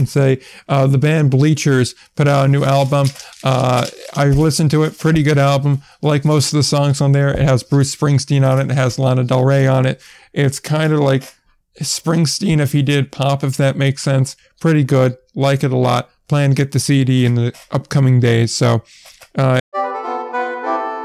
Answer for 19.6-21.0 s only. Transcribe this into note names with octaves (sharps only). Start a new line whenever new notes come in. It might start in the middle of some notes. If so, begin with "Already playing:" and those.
C4 G4 D5
B4
A4
B3 F4
B3 F4 B4
C4 E4 G4 A4